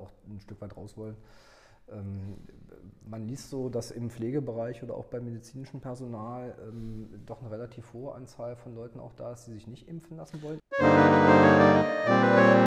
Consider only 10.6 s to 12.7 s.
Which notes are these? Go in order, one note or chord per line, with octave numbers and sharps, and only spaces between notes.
C#5
G2 D3 G3 A#3 D#4 C5
B4
B4
C5
C#5
D5
D#5
A#2 G3 C4 D5
B4
C#5